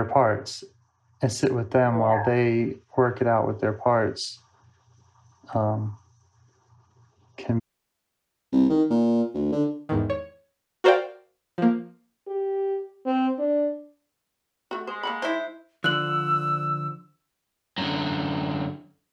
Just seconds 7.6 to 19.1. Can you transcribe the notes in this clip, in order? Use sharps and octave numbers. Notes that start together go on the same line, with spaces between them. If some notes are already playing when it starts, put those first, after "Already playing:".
C2
D#3
A#2
D2
D3
E2 G#2 D#3
C#5
F#4 A#4 C5 D5 F5 G5
F3 A#3
G4
C4
D4
A3 F#4
G#3 C5
A#3 F#5 B5
D#4 E4 C5
D3 F3 E6 F#6 F#7
F#2 D3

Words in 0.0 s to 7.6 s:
parts and sit with them while they work it out with their parts um, can